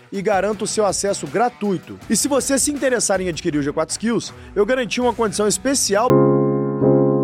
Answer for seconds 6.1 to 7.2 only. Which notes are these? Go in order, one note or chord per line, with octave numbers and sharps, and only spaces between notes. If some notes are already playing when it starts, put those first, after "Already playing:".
Already playing: C#3 G#3 C4 F4
C#3 G#3 C4 F4